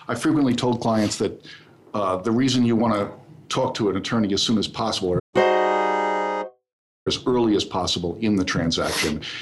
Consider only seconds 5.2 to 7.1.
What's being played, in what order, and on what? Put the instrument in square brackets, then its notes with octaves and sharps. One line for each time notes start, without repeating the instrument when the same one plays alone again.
[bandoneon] G3 D#4 G#4 [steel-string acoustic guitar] F#4 C5 D#5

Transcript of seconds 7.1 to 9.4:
as early as possible in the transaction